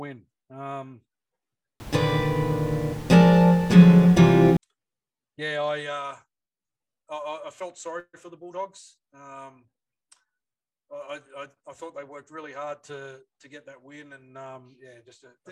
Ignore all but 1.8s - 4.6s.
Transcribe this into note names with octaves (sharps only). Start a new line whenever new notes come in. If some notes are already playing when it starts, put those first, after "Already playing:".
A#2 D3 D#3 B4 D5
F3 G#3 A#4 D5 A5
D3 F3 F#3 G#3 A#3
C3 E3 G3 C4 F4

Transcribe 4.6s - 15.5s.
yeah, I, uh, I I felt sorry for the Bulldogs. Um, I, I, I thought they worked really hard to to get that win, and um, yeah, just a, a